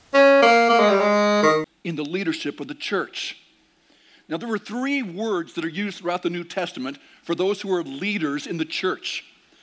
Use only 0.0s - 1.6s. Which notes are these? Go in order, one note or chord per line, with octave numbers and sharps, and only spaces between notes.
C#4
A#3
A#3
G#3
G3
G#3
D#3